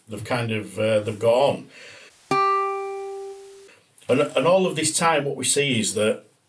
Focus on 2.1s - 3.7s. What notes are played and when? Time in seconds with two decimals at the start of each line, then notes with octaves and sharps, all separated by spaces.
2.31 G4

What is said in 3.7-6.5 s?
And, and all of this time, what we see is that